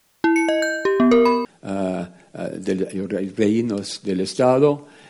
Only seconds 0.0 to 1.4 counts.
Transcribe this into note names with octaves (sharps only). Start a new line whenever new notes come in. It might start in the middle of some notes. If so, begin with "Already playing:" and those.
E4
C#7
D#5
G6
G4
B3
A#4
B5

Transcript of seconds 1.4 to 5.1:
uh, uh, de los reinos del Estado